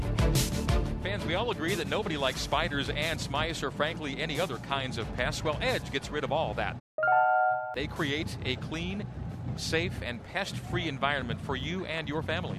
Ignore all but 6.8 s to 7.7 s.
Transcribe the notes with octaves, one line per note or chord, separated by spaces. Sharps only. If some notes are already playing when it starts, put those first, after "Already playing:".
D#5 F#5 A5 F6